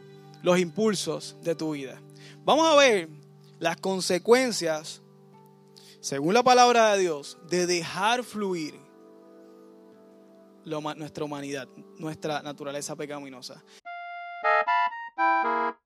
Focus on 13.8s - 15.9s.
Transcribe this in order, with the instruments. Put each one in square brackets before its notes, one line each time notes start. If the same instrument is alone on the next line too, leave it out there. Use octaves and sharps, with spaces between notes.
[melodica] F5
A4 D#5 F5 G#5
F5 A5 B5
A#5
E4 G5
A#3 E4 G#4 A#4